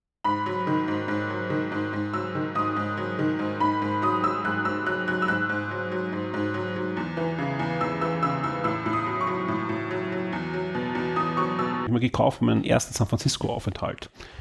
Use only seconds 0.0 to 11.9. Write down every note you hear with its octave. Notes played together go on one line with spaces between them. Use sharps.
G#2 B5
F#3
D#3
G#2
G#2
F#3
D#3
G#2
G#2
F#3 E6
D#3
G#2 D#6
G#2
F#3
D#3
G#2
G#2 B5
G#2
F#3 D#6
F#3 E6
G#2 F#6
G#2 E6
F#3 F#6
F#3 F#6
E6
G#2 F#6
G#2
F#3
F#3
G#2
G#2
F#3
F#3
E2
E3
C#3
E2
E2 E6
E3 E6
C#3 E6
E2 E6
A2 E6
A2
D#6
F#3
C#6
F#3
A2
A2
F#3
F#3
E2
F#3
B2
E2
E2 D#6
F#3 C#6
B2 E6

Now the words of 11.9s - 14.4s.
ich mir gekauft für meinen ersten San Francisco Aufenthalt.